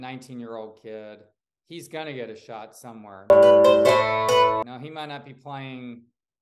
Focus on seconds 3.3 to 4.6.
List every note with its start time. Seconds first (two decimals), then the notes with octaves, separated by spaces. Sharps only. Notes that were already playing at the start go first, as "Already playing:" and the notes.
Already playing: A2 G3
3.43 B4
3.64 C5
3.85 A2 F3 A3 C5
4.29 B4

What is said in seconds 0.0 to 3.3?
19 year old kid. He's going to get a shot somewhere.